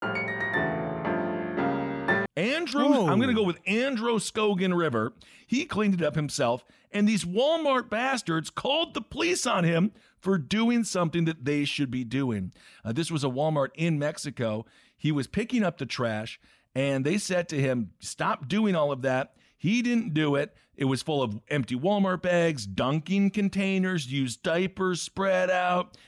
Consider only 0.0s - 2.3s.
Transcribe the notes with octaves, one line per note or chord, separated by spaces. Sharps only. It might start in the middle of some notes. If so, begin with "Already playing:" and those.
A#1 A2 G3 F6
C#7
A#6
A#6
E1 D2 C#3 E3 A3 A6
A1 G2 F3 A3
C#2 C#3 G3 A#3
A2 G3 A6